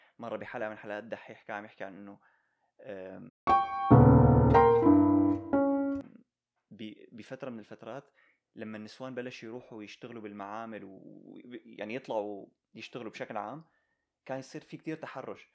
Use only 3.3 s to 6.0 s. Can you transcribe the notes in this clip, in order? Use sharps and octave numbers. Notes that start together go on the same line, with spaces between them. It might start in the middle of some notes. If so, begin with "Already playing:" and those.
G5 C#6
D#1 C#2 B3
A#4 G5 A#5 C6
G2 E4
C#4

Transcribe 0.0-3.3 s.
مرة بحلقة من حلقات الدحيح كان عم يحكي عن إنه